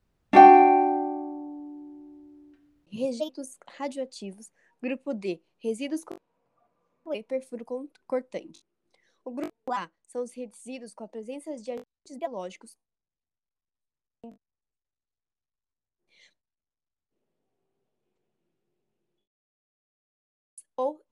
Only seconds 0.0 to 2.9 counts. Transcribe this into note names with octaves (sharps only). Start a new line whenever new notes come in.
D4 F#4 G5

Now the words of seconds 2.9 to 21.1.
rejeitos radioativos, grupo D, resíduos com perfuro cortante. O grupo A são os resíduos com a presença de agentes biológicos ou